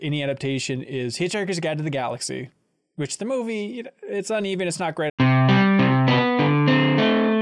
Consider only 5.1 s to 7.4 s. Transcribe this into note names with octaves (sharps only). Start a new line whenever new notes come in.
C3
G3
C3
B3
D3
C4
A3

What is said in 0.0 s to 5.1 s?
any adaptation is Hitchhiker's Guide to the Galaxy, which the movie it's uneven, it's not great.